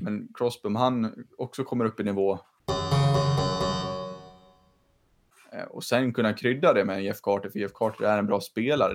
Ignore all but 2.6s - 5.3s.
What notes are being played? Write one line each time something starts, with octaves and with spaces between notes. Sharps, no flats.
F#2
C#3
F#2
F#2
F#2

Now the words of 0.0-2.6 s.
Men Crosby, om han också kommer upp i nivå